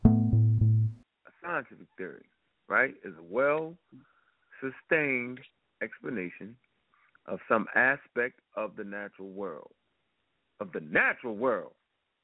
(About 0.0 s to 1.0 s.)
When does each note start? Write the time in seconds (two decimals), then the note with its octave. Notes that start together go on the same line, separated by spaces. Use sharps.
0.05 A2 A3 B3
0.33 A2
0.61 A2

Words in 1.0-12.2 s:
a scientific theory, right, is a well sustained explanation of some aspect of the natural world. Of the natural world.